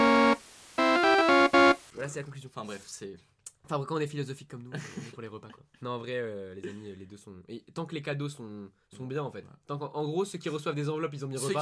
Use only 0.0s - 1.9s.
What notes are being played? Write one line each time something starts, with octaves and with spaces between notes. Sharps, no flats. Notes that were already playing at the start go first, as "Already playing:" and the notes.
Already playing: A#3 C#4
C4 E4
F4
E4 G4
E4
C#4 F4
C#4 F4